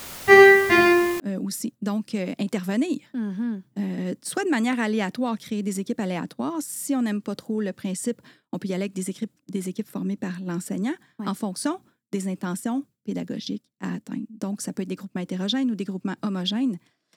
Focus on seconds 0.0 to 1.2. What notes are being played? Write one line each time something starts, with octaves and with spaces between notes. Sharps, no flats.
G4
F4